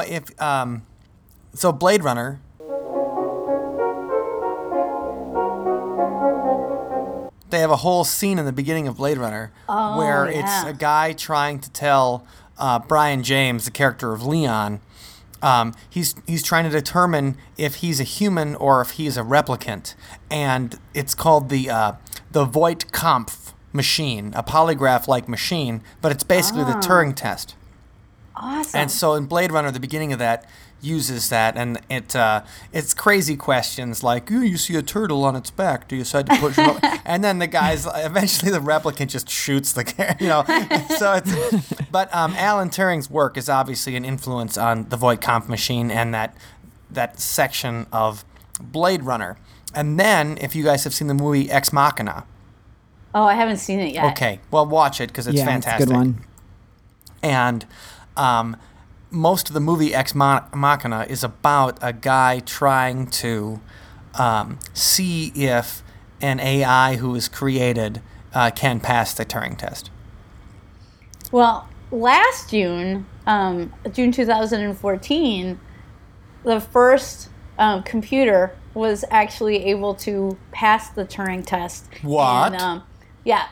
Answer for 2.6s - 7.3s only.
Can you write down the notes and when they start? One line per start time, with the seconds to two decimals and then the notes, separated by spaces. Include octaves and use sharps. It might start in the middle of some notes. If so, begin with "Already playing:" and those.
Already playing: D#3
2.69 C#4
2.84 C3
2.93 C#4 F4
3.16 C#3 D#4 F#4
3.47 D#2 C#4
3.78 C#3 F#4 A#4
4.10 D#2 A4 C5
4.41 D#2 F#4 A#4
4.72 D#2 C#4 F4
5.04 C2
5.35 C2 F#4 A#4
5.66 C2 D#4 F#4
5.97 C2 C#4 F4
6.21 C#4
6.29 C2
6.45 C4
6.60 C2
6.68 C#4
6.91 F#2 C4